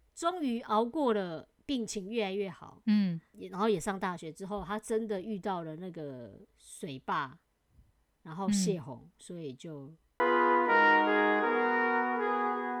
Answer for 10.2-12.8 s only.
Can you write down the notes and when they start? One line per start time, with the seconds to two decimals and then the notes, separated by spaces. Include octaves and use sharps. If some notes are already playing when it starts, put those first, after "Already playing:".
Already playing: B3 F4 G#4 B4
10.67 G#3 D#4 F#4 A#4
11.04 G#4
11.42 B3 F#4 A#4
12.17 B3 F#4 G#4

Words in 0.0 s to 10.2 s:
终于熬过了病情越来越好，嗯。然后也上大学之后，他真的遇到了那个水坝，然后泄洪，所以就